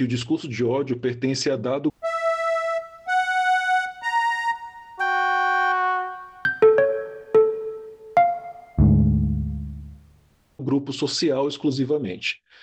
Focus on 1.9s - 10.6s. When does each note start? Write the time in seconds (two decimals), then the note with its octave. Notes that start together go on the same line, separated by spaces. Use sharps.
2.04 E5
3.08 F#5
4.03 A#5
5.00 F#4 G5
6.45 G6
6.62 A4
6.78 C#5
7.35 A4
8.17 F5
8.79 D2 G#2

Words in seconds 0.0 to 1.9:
o discurso de ódio pertence a dado